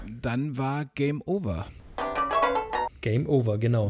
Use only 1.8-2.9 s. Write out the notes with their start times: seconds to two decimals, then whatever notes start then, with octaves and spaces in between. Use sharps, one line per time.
1.98 C3 B3 D4
2.15 C#3 D5
2.31 G#4 E5 C#6
2.42 C#4 B4 C5 F5
2.55 A4
2.73 B2 A#5